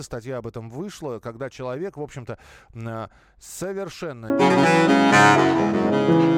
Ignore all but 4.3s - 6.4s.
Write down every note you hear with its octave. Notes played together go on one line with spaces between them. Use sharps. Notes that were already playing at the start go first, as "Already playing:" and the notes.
Already playing: C#4 E4
C#3 F#3
B2
C#3
E3 E4
C#3 G#3
G#2 C#3
F#2 E4
E2
G#3
F#2
G#2
C#3
E3